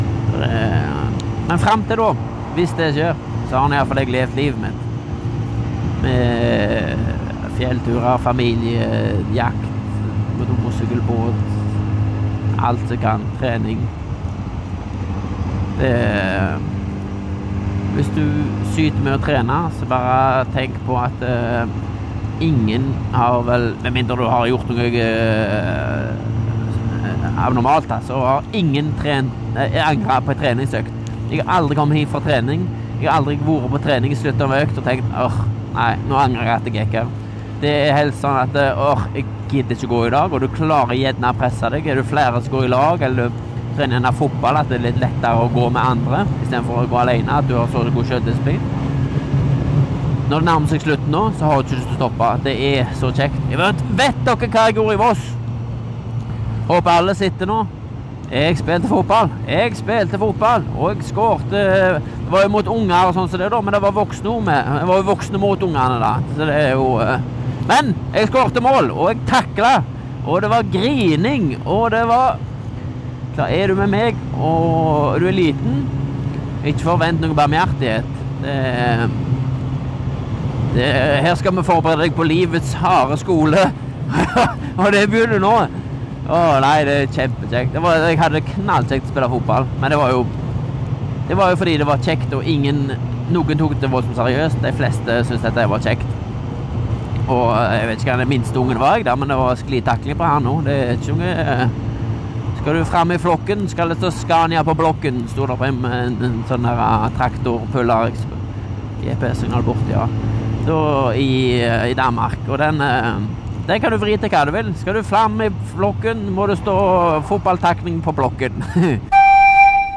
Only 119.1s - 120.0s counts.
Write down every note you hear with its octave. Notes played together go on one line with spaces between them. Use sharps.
G5